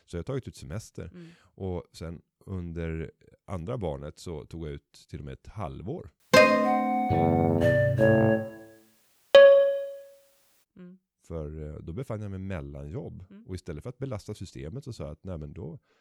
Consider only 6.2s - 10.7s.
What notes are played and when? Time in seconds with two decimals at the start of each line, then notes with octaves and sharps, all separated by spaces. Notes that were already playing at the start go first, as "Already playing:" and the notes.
6.34 A3 C4 D4 C5 D#5
6.65 F#5
7.10 E2 G2 D3 A3
7.62 D2 G#2 C3 D5
7.98 A2 C#5
9.35 C#5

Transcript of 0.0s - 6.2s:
Så jag har tagit ut semester Mm. och sen under andra barnet så tog jag ut till och med ett halvår.